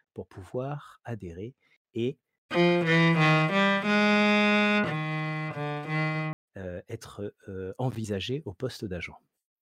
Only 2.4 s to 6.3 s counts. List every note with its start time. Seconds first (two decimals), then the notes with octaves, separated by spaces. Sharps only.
2.52 F3
2.85 E3
3.18 D#3
3.53 G3
3.86 G#3
4.87 D#3
5.54 D3
5.88 D#3